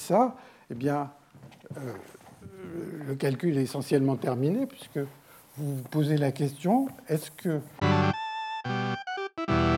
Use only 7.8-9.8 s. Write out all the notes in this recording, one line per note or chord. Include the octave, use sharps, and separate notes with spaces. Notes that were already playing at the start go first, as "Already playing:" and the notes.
G2 D3 F#3 B5
A5
G5
A5
B2 G3 G5
F#5
G4
E4
E2 B2 G3 E4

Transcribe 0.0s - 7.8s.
ça, eh bien, euh, le calcul est essentiellement terminé, puisque vous vous posez la question, est-ce que